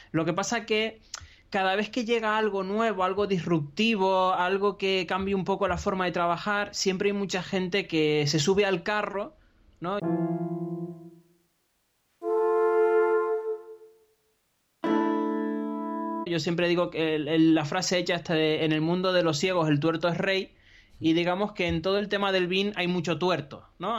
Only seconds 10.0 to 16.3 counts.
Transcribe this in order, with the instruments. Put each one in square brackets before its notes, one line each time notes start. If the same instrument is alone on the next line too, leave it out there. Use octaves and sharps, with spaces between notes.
[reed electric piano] E3 F3 E4 F4
[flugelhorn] F4 [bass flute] A4
[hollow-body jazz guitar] A3 D4 E4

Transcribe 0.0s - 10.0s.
Lo que pasa que cada vez que llega algo nuevo, algo disruptivo, algo que cambie un poco la forma de trabajar, siempre hay mucha gente que se sube al carro, ¿no?